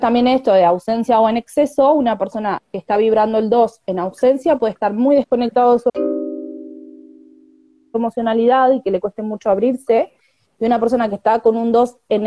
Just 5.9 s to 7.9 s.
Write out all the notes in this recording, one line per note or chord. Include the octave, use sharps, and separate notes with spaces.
C4 D#4 E4 G4 C5 D5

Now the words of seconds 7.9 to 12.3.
emocionalidad y que le cueste mucho abrirse, y una persona que está con un 2 en